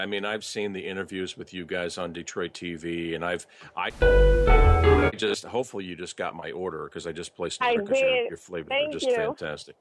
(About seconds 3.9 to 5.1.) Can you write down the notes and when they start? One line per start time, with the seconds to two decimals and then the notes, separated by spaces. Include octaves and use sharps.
4.02 G1 B4
4.47 E1 A4 F#5
4.64 E2
4.84 D3 G4 G#4
4.98 A#4 C#5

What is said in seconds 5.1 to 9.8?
just, hopefully, you just got my order because I just placed an order because your, your flavors Thank are just you. fantastic.